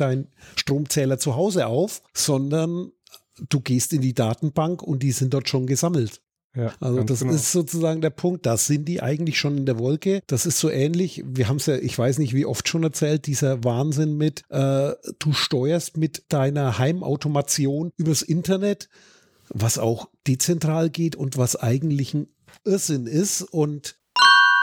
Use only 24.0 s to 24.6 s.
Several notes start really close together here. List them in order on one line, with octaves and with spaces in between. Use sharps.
B5 F#6 C#6 G6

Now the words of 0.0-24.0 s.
deinen Stromzähler zu Hause auf, sondern du gehst in die Datenbank und die sind dort schon gesammelt. Ja, also das genau. ist sozusagen der Punkt. Da sind die eigentlich schon in der Wolke. Das ist so ähnlich. Wir haben es ja, ich weiß nicht, wie oft schon erzählt, dieser Wahnsinn mit, äh, du steuerst mit deiner Heimautomation übers Internet, was auch dezentral geht und was eigentlich ein Irrsinn ist. Und